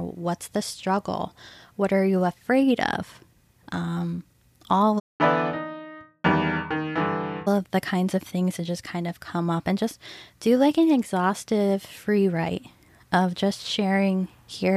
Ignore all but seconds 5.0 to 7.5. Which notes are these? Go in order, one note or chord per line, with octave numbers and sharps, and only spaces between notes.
D3 E3 B3 E4 B4 D5
D#4
E2 D#3 G3
D#3
G2 D3 E3